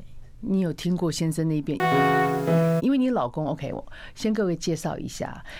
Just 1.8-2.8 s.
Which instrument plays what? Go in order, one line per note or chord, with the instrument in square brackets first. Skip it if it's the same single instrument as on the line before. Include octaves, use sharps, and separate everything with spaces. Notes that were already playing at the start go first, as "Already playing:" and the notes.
Already playing: [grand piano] E3 [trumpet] F#4
[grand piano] C#3
E3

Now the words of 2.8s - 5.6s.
因为你老公，OK，我先各位介绍一下，